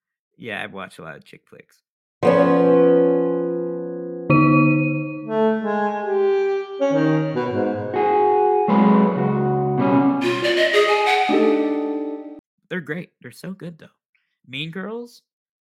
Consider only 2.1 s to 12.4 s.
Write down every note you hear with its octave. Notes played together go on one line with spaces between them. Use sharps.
F3 B3 C#4
D3 D#4 D#7
A3
G#3
G4
C#4
D#3
B2
G#2
F#4 G#4
F#3 G#3 B4
C#2 F#4
B2 G3 C#4
F4
D5
D#5
G#4
G#5
F#5
D4 D#4 G4 A4